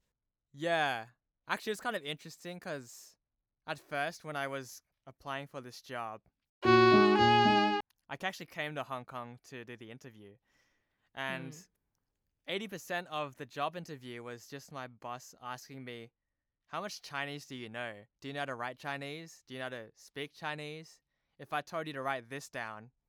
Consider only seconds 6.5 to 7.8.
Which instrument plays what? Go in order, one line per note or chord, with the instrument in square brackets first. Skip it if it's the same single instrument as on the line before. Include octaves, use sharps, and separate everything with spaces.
[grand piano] A#2 [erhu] F#4
[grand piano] G#3 D#4
[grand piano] A#2 [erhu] G#4
[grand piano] G#3 D#4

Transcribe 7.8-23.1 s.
I actually came to Hong Kong to do the interview. And Mm. 80% of the job interview was just my boss asking me, How much Chinese do you know? Do you know how to write Chinese? Do you know how to speak Chinese? If I told you to write this down